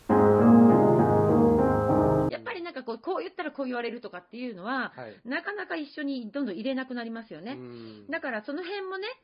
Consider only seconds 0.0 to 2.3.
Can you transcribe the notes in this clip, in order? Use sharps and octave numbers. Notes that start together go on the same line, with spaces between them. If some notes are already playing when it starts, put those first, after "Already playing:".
G#2 G#3 C4 G#4
A#2 A#3 G#4
C3 D#3 G#3 F4 G#4
G#2 D#3 G#3 D#4 G#4
D#2 D#3 A#3
G#2 G#3 C4
C2 C3 D#3 G#3 C4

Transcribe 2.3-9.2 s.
やっぱりなんかこうこう言ったらこう言われるとかっていうのは、はい。なかなか一緒にどんどん入れなくなりますよね。うん。だからその辺もね、